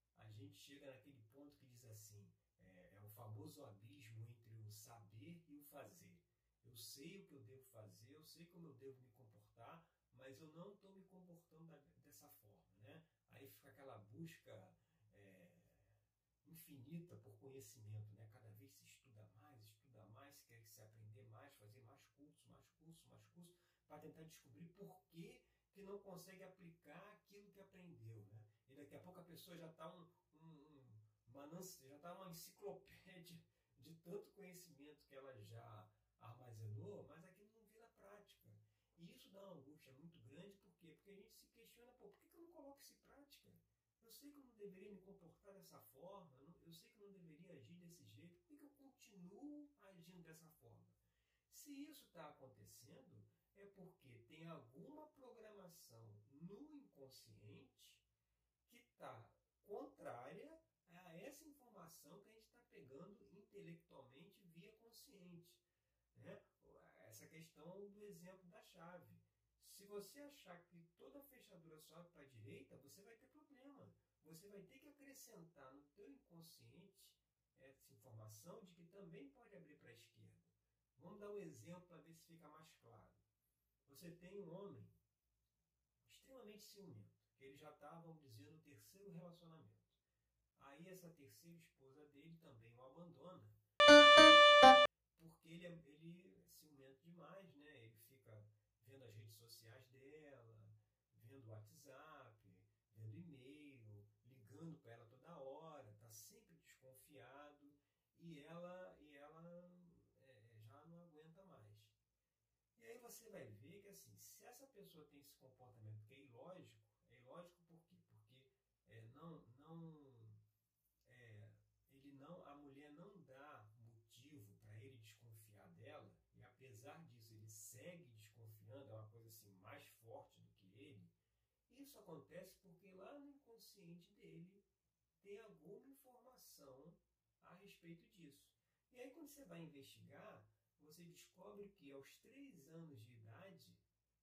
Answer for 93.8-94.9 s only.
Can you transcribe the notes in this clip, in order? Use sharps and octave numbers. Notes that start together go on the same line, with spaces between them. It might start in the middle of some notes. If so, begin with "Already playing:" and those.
Already playing: D5
D4
D#4
C4